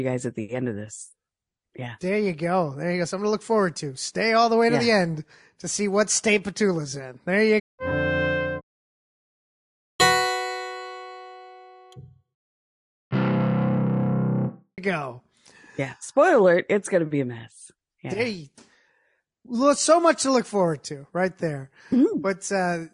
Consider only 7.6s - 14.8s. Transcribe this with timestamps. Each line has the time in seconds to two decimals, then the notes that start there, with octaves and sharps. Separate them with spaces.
7.81 F2 D3 C5
10.00 F#4 B4
13.12 C3 E3 G3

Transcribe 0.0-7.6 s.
you guys at the end of this. Yeah. There you go. There you go. Something to look forward to. Stay all the way to Yeah. the end to see what state Petula's in. There you